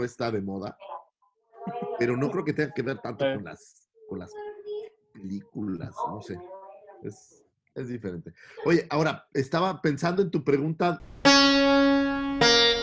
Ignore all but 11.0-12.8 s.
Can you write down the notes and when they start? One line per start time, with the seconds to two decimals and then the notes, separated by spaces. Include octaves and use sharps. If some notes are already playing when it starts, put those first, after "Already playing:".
11.25 C#4
12.41 A#3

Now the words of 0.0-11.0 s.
está de moda, pero no creo que tenga que ver tanto con las, con las películas, no sé. Es, es diferente. Oye, ahora, estaba pensando en tu pregunta